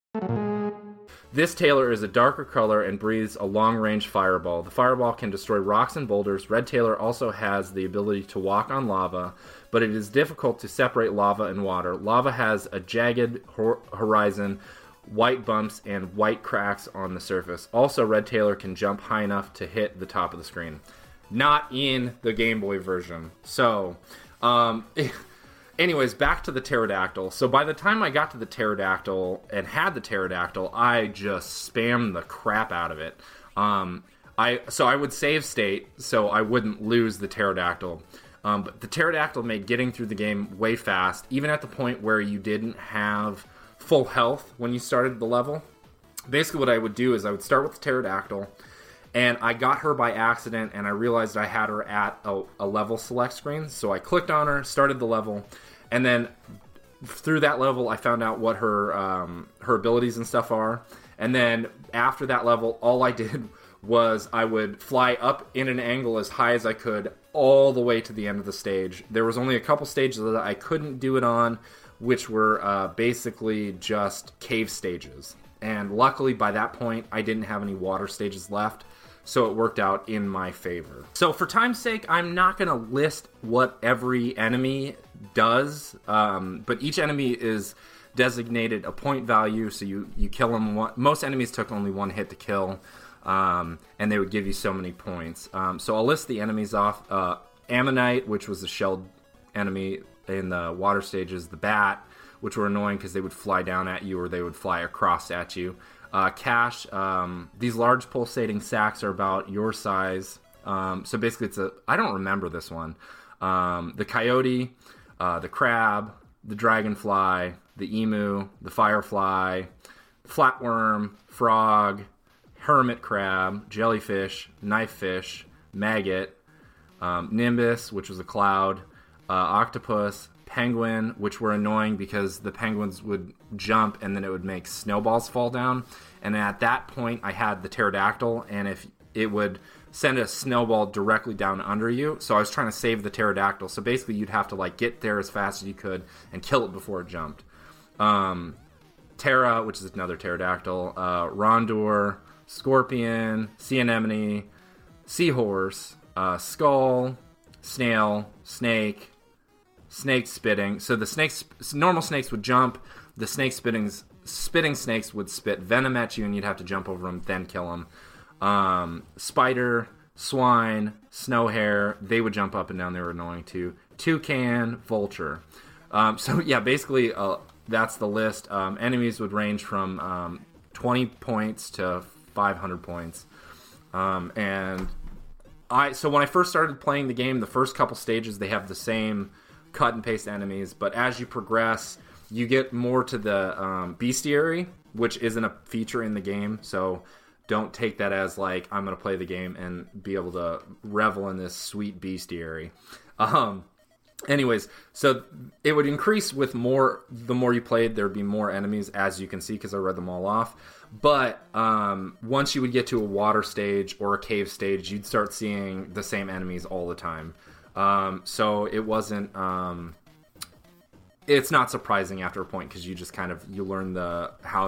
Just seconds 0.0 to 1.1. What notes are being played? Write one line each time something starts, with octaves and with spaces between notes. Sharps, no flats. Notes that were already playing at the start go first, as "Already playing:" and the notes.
A3
F#3
A#2
G#3